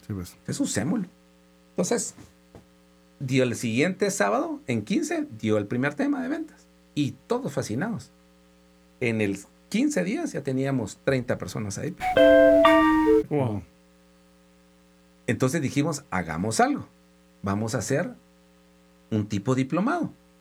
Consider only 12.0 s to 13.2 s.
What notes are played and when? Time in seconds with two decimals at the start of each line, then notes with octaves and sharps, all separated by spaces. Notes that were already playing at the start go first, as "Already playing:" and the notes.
12.01 F#5
12.17 D4 C5 E5
12.65 D#4 A#5 D6
13.06 A4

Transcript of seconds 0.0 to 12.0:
Sí, pues. Entonces usémoslo. Entonces, dio el siguiente sábado, en 15, dio el primer tema de ventas. Y todos fascinados. En el 15 días ya teníamos 30 personas ahí.